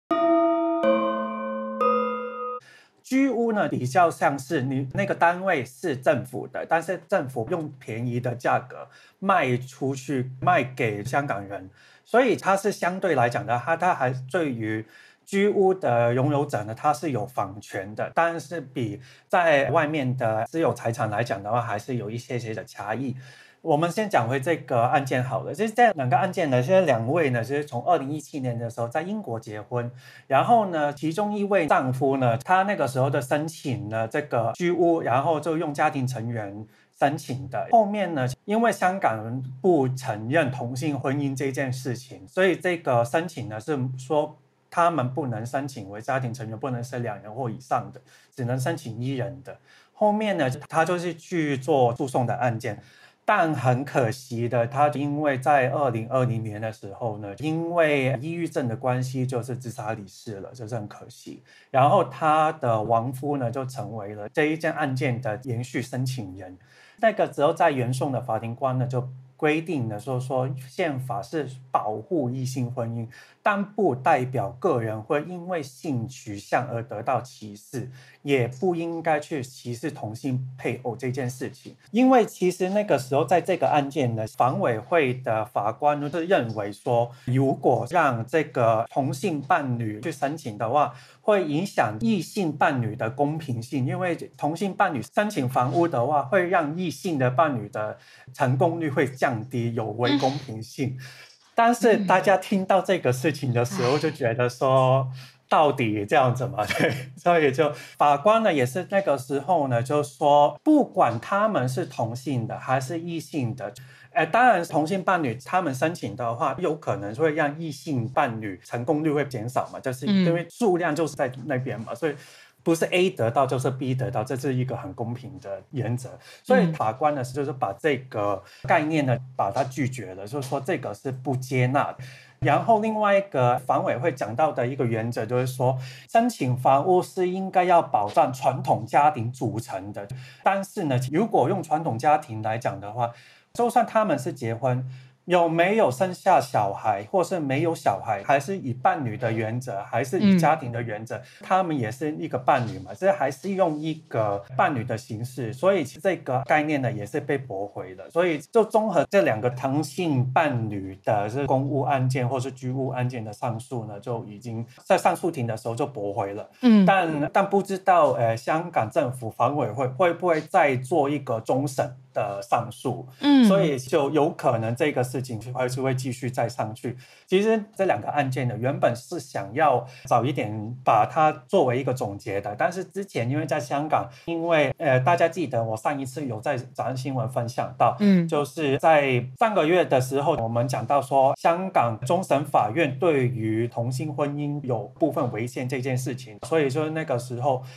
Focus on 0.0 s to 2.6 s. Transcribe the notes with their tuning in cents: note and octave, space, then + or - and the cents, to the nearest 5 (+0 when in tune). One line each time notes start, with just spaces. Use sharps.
E4 +0 E5 +35 D#6 -15
A3 +0 C#5 -45 C6 +0
B4 +5 D#6 +0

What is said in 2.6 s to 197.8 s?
居屋呢，比较像是你那个单位是政府的，但是政府用便宜的价格卖出去，卖给香港人，所以它是相对来讲的，它它还对于。居屋的拥有者呢，它是有房权的，但是比在外面的私有财产来讲的话，还是有一些些的差异。我们先讲回这个案件好了，就是这两个案件呢，现在两位呢，就是从二零一七年的时候在英国结婚，然后呢，其中一位丈夫呢，他那个时候的申请了这个居屋，然后就用家庭成员申请的。后面呢，因为香港人不承认同性婚姻这件事情，所以这个申请呢是说。他们不能申请为家庭成员，不能是两人或以上的，只能申请一人的。后面呢，他就是去做诉讼的案件，但很可惜的，他因为在二零二零年的时候呢，因为抑郁症的关系，就是自杀离世了，就是很可惜。然后他的亡夫呢，就成为了这一件案件的延续申请人。那个时候在原讼的法庭官呢，就规定的说说宪法是保护异性婚姻。但不代表个人会因为性取向而得到歧视，也不应该去歧视同性配偶这件事情。因为其实那个时候在这个案件呢，房委会的法官都是认为说，如果让这个同性伴侣去申请的话，会影响异性伴侣的公平性。因为同性伴侣申请房屋的话，会让异性的伴侣的成功率会降低，有违公平性。嗯但是大家听到这个事情的时候，就觉得说，到底这样子嘛？对，所以就法官呢，也是那个时候呢，就说，不管他们是同性的还是异性的，呃，当然同性伴侣他们申请的话，有可能会让异性伴侣成功率会减少嘛，就是因为数量就是在那边嘛，所以。不是 A 得到就是 B 得到，这是一个很公平的原则。所以法官呢，就是把这个概念呢，把它拒绝了，就是说这个是不接纳。然后另外一个房委会讲到的一个原则就是说，申请房屋是应该要保障传统家庭组成的，但是呢，如果用传统家庭来讲的话，就算他们是结婚。有没有生下小孩，或是没有小孩，还是以伴侣的原则，还是以家庭的原则？嗯、他们也是一个伴侣嘛，这还是用一个伴侣的形式，所以这个概念呢也是被驳回的。所以就综合这两个同性伴侣的这公务案件或是居屋案件的上诉呢，就已经在上诉庭的时候就驳回了。嗯，但但不知道呃，香港政府房委会会不会再做一个终审？的上诉，嗯，所以就有可能这个事情还是会继续再上去。其实这两个案件呢，原本是想要早一点把它作为一个总结的，但是之前因为在香港，因为呃大家记得我上一次有在早安新闻分享到，嗯，就是在上个月的时候，我们讲到说香港终审法院对于同性婚姻有部分违宪这件事情，所以说那个时候